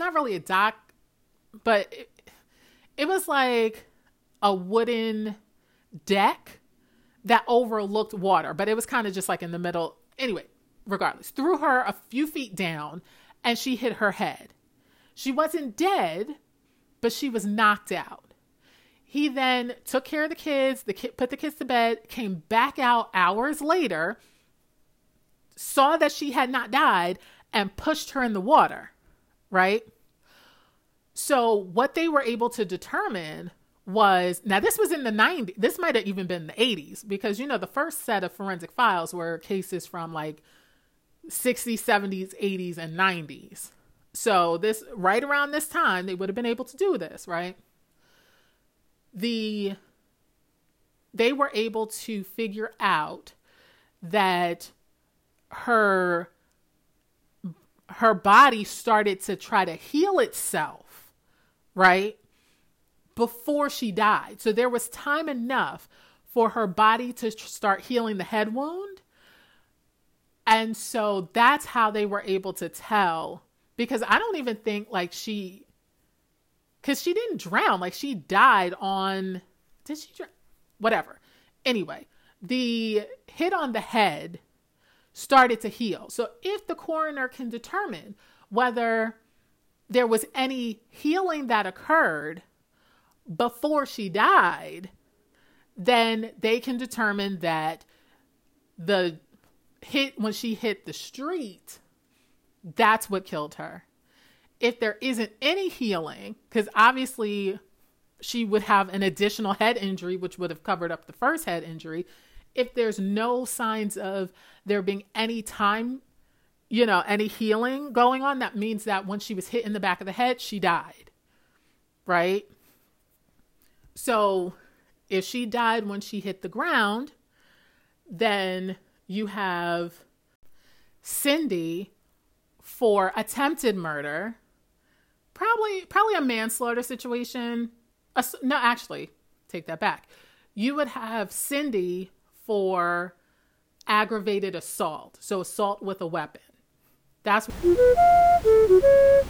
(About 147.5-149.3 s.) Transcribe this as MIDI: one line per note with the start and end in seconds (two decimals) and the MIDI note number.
147.64 147.75 65
147.77 147.92 71
147.96 148.36 77
148.44 148.67 69
148.68 148.78 66
148.82 149.19 73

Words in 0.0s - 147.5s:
not really a dock, but it, it was like a wooden deck that overlooked water, but it was kind of just like in the middle. Anyway, regardless, threw her a few feet down and she hit her head. She wasn't dead, but she was knocked out. He then took care of the kids, the kid put the kids to bed, came back out hours later, saw that she had not died, and pushed her in the water, right? So, what they were able to determine was now this was in the 90s, this might have even been the 80s, because you know, the first set of forensic files were cases from like 60s, 70s, 80s, and 90s. So this right around this time they would have been able to do this, right? The they were able to figure out that her her body started to try to heal itself, right? Before she died. So there was time enough for her body to start healing the head wound. And so that's how they were able to tell because I don't even think like she because she didn't drown like she died on did she drown whatever anyway the hit on the head started to heal so if the coroner can determine whether there was any healing that occurred before she died then they can determine that the hit when she hit the street, that's what killed her. If there isn't any healing, because obviously she would have an additional head injury, which would have covered up the first head injury. If there's no signs of there being any time, you know, any healing going on, that means that when she was hit in the back of the head, she died. Right? So if she died when she hit the ground, then you have Cindy for attempted murder, probably probably a manslaughter situation. no, actually, take that back. You would have Cindy for aggravated assault, so assault with a weapon. That's